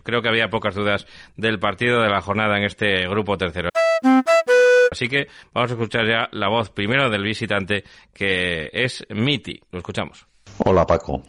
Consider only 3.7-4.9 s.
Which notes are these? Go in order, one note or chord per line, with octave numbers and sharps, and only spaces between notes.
E5
C4
E5
B4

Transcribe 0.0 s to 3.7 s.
Creo que había pocas dudas del partido de la jornada en este grupo tercero.